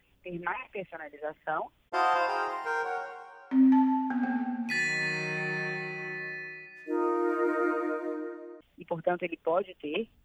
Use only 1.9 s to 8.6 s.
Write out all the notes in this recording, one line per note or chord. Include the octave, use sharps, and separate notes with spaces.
E4 F#4 C5 D#5 F5 A5
C5 F5
G#4 G5 A#5
C6
A#4 G5
C#5 F#5
C4
A5
B3
A#3
D#3 F#3 A6 B6 D#7
D#4 F4 A#4 D#5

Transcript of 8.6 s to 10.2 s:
e, portanto, ele pode ter.